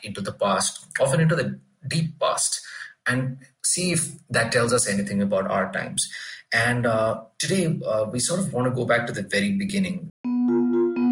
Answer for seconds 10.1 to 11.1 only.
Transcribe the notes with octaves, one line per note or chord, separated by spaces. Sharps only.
B3
F4
F4
B3